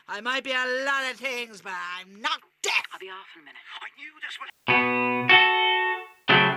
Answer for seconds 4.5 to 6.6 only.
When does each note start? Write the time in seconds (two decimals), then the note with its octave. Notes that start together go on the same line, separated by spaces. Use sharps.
4.68 B2 B3
5.29 F#4 A4
6.29 C#3 F#3 A3 C4